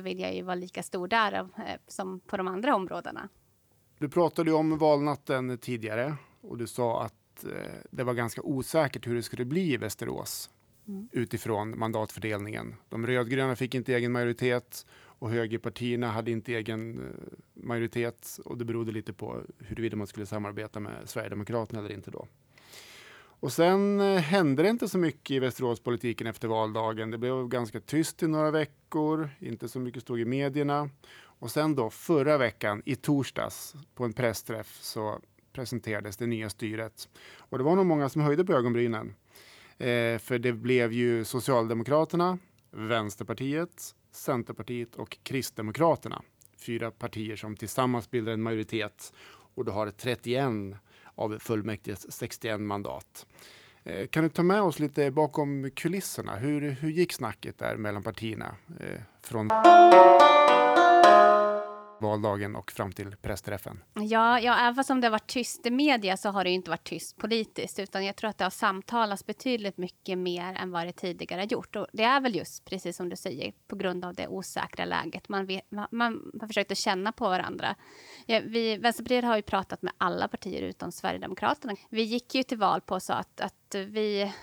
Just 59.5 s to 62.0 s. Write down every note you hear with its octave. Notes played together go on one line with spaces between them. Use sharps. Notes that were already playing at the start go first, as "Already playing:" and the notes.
Already playing: A3
F4
F#3
D4
B3
F4
G#3